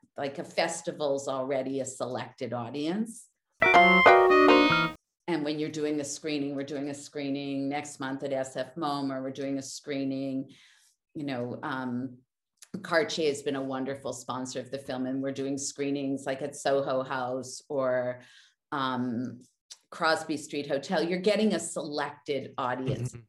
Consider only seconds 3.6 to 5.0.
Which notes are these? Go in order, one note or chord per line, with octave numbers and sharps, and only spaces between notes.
F#4 A#4 E5 D6
F3 F#3 F4 C6
F#4 A#4 B4 D5 D#5 F5 G5
D4 D#5
A#3 D#4 C5
E3 F6